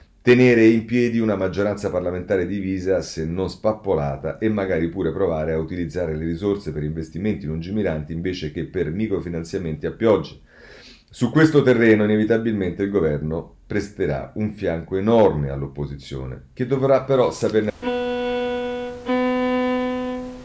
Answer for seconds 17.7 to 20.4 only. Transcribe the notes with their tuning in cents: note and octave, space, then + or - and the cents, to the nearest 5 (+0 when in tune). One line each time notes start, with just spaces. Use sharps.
B3 -10
B3 +35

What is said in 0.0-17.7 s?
tenere in piedi una maggioranza parlamentare divisa se non spappolata e magari pure provare a utilizzare le risorse per investimenti lungimiranti invece che per microfinanziamenti a pioggia. Su questo terreno inevitabilmente il governo presterà un fianco enorme all'opposizione, che dovrà però saperne